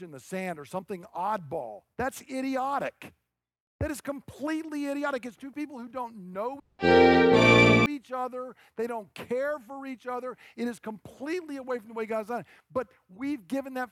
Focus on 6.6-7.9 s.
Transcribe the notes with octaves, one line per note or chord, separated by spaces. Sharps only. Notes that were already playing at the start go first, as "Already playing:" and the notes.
F2 G4 A#4
A#1 A3 D6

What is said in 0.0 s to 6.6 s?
in the sand or something oddball. That's idiotic. That is completely idiotic. It's two people who don't know